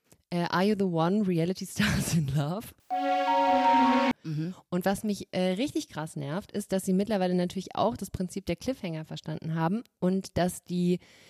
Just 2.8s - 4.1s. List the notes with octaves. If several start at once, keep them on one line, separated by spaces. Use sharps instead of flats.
C#4 F#5
F#5
A#5
C4 F#5
A#5
B3
C#6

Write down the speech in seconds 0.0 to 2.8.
äh, Are You the One? Reality Stars in Love.